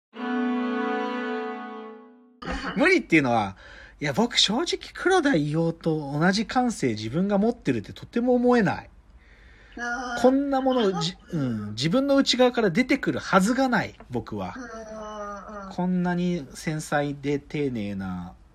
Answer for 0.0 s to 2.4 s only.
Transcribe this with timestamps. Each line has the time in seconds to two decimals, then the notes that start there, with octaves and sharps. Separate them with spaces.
0.15 A3 B3 C#4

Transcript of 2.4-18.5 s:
無理っていうのは、いや僕正直黒田伊代と同じ感性自分が持ってるってとても思えない。こんなものじ、 うん、自分の内側から出てくるはずがない、僕は。こんなに繊細で丁寧な、